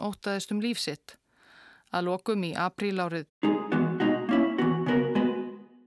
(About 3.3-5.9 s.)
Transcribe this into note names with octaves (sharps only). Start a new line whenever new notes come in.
G#3 D#4 G#4
E3 G#3 B3 F#4
B2 G#3 D#4 F#4
A#3 C#4 E4
E3 B3 F#4
C#3 F#3 B3 F#4 A#4
G#3 B3 F#4 B4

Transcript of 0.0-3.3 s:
ótaðist um lífsitt. Að lokum í apríl árið